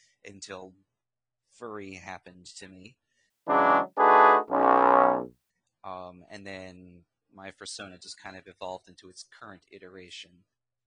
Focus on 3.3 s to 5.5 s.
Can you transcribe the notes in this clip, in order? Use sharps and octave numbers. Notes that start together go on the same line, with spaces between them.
C#3 E3 F#3 G#3 C#4 D4
A3 D4 D#4 F#4 G#4 B4
B1 C#4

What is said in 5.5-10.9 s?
Um, and then my persona just kind of evolved into its current iteration.